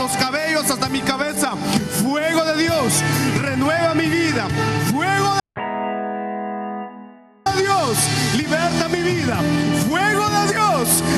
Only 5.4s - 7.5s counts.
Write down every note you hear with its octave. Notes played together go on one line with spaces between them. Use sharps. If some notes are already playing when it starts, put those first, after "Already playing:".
G#3 B3 E4 A#5